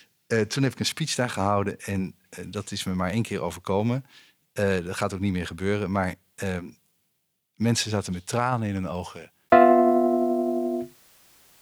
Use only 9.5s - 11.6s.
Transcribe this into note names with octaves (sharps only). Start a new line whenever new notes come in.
B3 F4 E5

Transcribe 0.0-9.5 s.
toen heb ik een speech daar gehouden. En dat is me maar één keer overkomen. dat gaat ook niet meer gebeuren. Maar ehm, mensen zaten met tranen in hun ogen